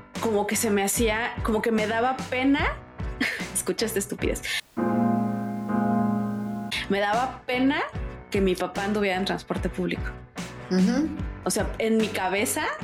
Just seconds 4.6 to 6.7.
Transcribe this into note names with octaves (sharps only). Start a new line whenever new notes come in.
A#2 F3 G#3 C4
A#2 F3 G#3 C4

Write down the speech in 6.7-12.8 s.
me daba pena que mi papá anduviera en transporte público. O sea, en mi cabeza,